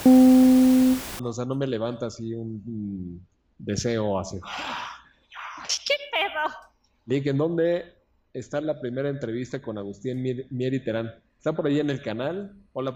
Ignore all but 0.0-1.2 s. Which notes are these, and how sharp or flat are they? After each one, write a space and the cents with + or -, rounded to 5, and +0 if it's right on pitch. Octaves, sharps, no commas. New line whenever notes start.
C4 -35